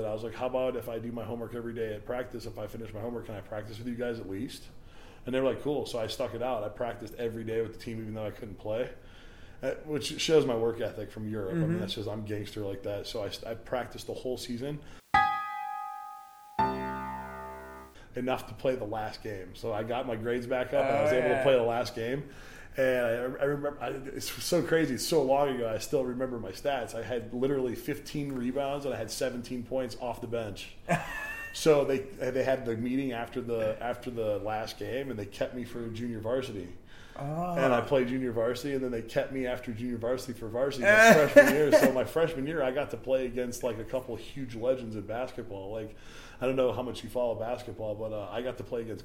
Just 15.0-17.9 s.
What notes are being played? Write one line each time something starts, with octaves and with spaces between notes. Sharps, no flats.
G5 G#5 D#6 G#6 B6
C2 A5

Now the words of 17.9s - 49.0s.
enough to play the last game. So I got my grades back up, and I was Oh, able to play the last game. And I, I remember, I, it's so crazy. It's so long ago. I still remember my stats. I had literally 15 rebounds and I had 17 points off the bench. so they they had the meeting after the after the last game, and they kept me for junior varsity. Oh. And I played junior varsity, and then they kept me after junior varsity for varsity my freshman year. So my freshman year, I got to play against like a couple huge legends in basketball. Like I don't know how much you follow basketball, but uh, I got to play against